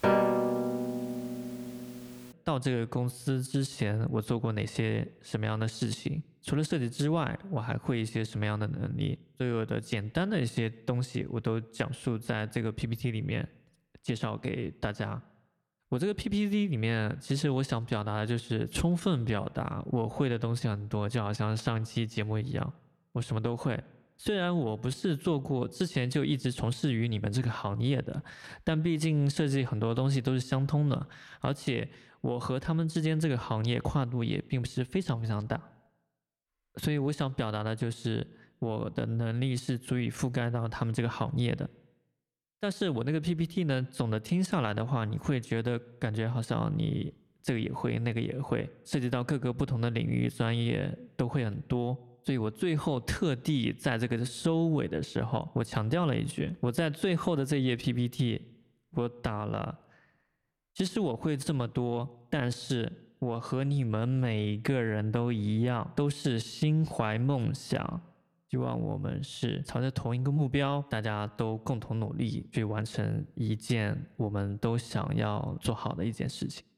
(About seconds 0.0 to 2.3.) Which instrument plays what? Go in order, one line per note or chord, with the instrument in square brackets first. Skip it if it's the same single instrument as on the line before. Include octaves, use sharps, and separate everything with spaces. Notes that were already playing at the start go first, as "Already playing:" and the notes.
[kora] B2 G3 A#3